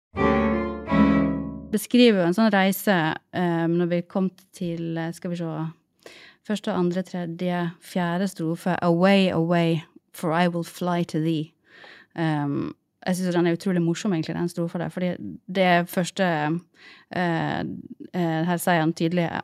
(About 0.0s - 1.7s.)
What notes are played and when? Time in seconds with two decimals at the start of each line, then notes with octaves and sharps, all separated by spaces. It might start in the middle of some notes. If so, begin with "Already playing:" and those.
0.15 D2 D3 F#3 A#3 C#4 G4
0.52 F4
0.87 D2 C#3 E3 G#3 C#4 E4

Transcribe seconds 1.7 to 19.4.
beskriver jo en sånn reise um, når vi kom til Skal vi se Første, andre, tredje, fjerde strofe. Away, away, for I will fly to thee. Um, jeg syns den er utrolig morsom, egentlig, den strofa der. Fordi det første uh, uh, Her sier han tydelig